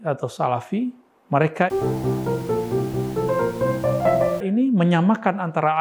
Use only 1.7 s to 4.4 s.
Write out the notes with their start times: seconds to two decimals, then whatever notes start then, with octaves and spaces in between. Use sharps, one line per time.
1.71 G4
1.81 C2 A4
2.03 C2 G4
2.26 F3 A#4
2.49 A#2 A4
2.71 C2 G4
2.94 C2 G4
3.16 F3 A4
3.29 C5
3.39 A#2 A#4
3.60 C2 C5
3.84 C2 D5
4.00 F5
4.05 F3 E5
4.21 D5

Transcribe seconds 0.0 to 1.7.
atau Salafi, mereka